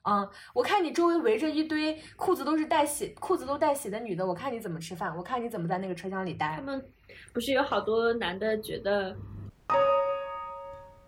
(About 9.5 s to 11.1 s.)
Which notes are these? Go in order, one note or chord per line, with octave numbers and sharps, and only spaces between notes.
C#5 A#5 D#6